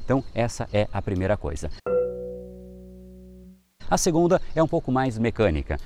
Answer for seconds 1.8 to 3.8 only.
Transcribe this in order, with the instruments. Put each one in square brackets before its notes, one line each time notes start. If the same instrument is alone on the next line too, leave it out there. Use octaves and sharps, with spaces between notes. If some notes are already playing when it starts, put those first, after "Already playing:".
[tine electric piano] B1 F#3 [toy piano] B4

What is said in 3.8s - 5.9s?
A segunda é um pouco mais mecânica.